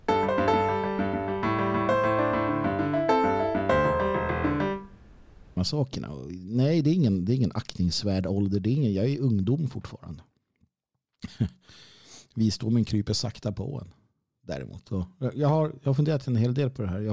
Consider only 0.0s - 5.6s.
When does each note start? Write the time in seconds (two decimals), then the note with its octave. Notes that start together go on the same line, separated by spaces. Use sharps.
0.08 G2 A4
0.23 G3
0.28 C5
0.38 G2
0.48 A4
0.53 G2
0.69 G3
0.83 G3
0.99 G2
1.13 G2
1.28 G3
1.43 A2
1.59 G3
1.74 A2
1.89 A2 C5
2.03 A2
2.19 D4
2.33 A2
2.49 D3
2.64 G2
2.79 D3
2.93 E4
3.08 C4 A4
3.24 G2
3.39 E4
3.55 G2
3.69 D2 C5
3.84 E1
4.00 G3
4.15 E1
4.29 E1
4.44 D3
4.60 G3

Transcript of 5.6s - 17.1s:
här sakerna. Nej, det är ingen, det är ingen aktningsvärd ålder. Det är ingen, jag är ungdom fortfarande. Visdomen kryper sakta på en. Däremot. jag, har, jag har funderat en hel del på det här. Jag